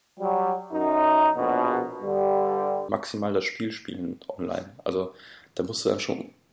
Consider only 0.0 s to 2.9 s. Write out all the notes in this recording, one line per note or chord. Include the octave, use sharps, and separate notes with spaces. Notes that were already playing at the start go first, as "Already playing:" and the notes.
F#3 G3
F#2 D#4
A#1 B2
G2 D3 G3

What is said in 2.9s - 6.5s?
maximal das Spiel spielen online. Also da musst du dann schon